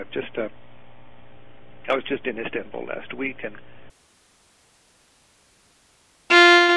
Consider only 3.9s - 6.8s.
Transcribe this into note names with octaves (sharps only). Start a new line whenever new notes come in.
F4